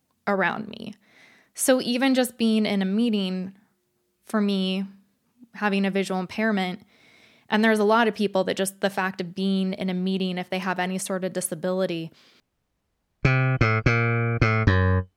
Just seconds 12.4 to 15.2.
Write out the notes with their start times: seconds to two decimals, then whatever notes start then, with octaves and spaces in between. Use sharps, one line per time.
13.25 C3
13.61 A2
13.86 A#2
14.41 A2
14.67 F#2